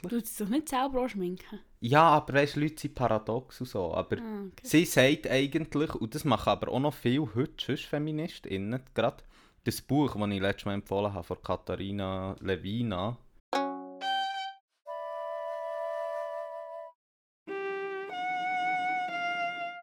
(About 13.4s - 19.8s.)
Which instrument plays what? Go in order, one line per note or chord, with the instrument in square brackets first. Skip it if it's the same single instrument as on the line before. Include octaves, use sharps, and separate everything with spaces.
[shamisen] F#3 C#4
[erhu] G5
[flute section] D5 E5 B5
[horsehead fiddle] G4
F#5
F5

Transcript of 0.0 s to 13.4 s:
Du tust doch nicht selber schminken. Ja, aber weißt Leute sind paradox und so. Aber Ah, okay. sie sagt eigentlich, und das machen aber auch noch viele heute sonst FeministInnen, gerade das Buch, das ich letztes Mal empfohlen habe, von Katharina Levina,